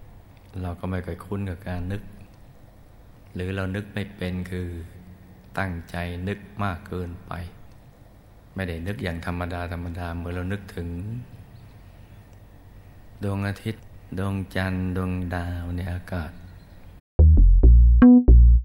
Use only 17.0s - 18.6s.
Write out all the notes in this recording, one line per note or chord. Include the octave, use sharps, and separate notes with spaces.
D#2
F1
A#1
B3
A#1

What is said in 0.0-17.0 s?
เราก็ไม่เคยคุ้นกับการนึกหรือเรานึกไม่เป็นคือตั้งใจนึกมากเกินไปไม่ได้นึกอย่างธรรมดาธรรมดาเมื่อเรานึกถึงดวงอาทิตย์ดวงจันทร์ดวงดาวในอากาศ